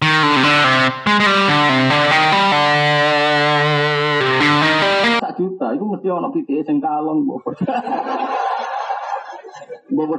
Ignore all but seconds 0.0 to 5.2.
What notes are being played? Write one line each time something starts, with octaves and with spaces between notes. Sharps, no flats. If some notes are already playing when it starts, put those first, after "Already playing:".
D#3
D3
C3
D3
C3
G#3
G#3
G3
D3
C3
D3
D#3
G3
D3
C3
D3
D#3
G3
A#3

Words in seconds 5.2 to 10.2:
sak juta, itu mesti orang piti sing kalong, bawa bawa